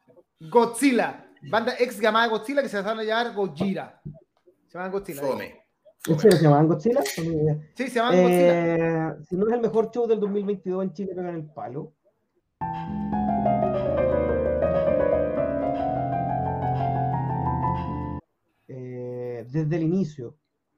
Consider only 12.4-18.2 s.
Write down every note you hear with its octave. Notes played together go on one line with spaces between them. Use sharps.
E3 G5 A5
C#2
C#2 F#5 G#5
F5 G5
C3
D#5 F5
F#3 D#5
D5
D#2 C#5
C5 D5
D#2 B4 C#5
A#4 C5
D#3
C5 D5
F3 C#5 D#5
C#5 D#5
D2 C5 D5
B4 C#5
D2 C#5 D#5
C#3 D5 E5
D3 D#5 F5
E5 F#5
F1
F5 G5
F3 F5 G5
F#5 G#5
F2
G5 A5
C3 F#5 G#5
F#5
F5 G5
F1
F#5 G#5
E3 G#5 A#5
G5 A5
E2
A5 B5
F3 A5 B5
D2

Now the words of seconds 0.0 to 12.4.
Godzilla, banda ex llamada Godzilla que se van a llamar Gojira. Se llaman Godzilla. Fome. ¿Se llaman Godzilla? Sí, se llaman eh, Godzilla. Si no es el mejor show del 2022 en Chile, pegan el palo.